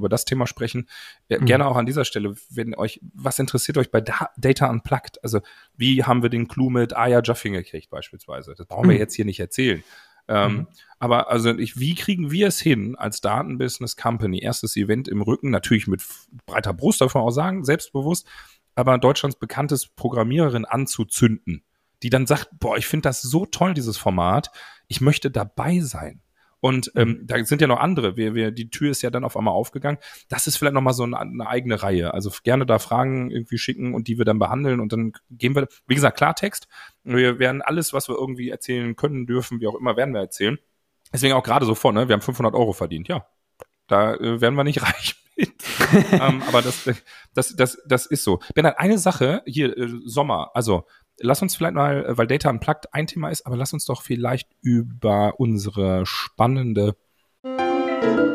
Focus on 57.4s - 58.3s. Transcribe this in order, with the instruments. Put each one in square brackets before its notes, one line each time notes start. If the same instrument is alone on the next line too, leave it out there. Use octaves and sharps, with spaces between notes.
[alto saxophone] C4
[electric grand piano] F4 G5
[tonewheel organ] C#4
E5 B5
[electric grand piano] C#3 E4 A#4 [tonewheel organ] A#3 A4
[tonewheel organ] D4 E4 B4 [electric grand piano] F6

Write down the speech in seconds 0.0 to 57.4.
über das Thema sprechen. Äh, mhm. Gerne auch an dieser Stelle, wenn euch, was interessiert euch bei da Data Unplugged? Also wie haben wir den Clou mit Aya Joffing gekriegt beispielsweise? Das brauchen wir mhm. jetzt hier nicht erzählen. Ähm, mhm. Aber also ich, wie kriegen wir es hin als Datenbusiness Company? Erstes Event im Rücken, natürlich mit breiter Brust, darf man auch sagen, selbstbewusst, aber Deutschlands bekanntes Programmiererin anzuzünden, die dann sagt, boah, ich finde das so toll, dieses Format, ich möchte dabei sein. Und ähm, mhm. da sind ja noch andere. Wir, wir, die Tür ist ja dann auf einmal aufgegangen. Das ist vielleicht nochmal so eine, eine eigene Reihe. Also gerne da Fragen irgendwie schicken und die wir dann behandeln und dann gehen wir, wie gesagt, Klartext. Wir werden alles, was wir irgendwie erzählen können, dürfen, wie auch immer, werden wir erzählen. Deswegen auch gerade so vor, ne? Wir haben 500 Euro verdient. Ja, da äh, werden wir nicht reich mit. ähm, aber das, das, das, das ist so. Bernhard, eine Sache hier, äh, Sommer, also lass uns vielleicht mal, weil Data Unplugged ein Thema ist, aber lass uns doch vielleicht über unsere spannende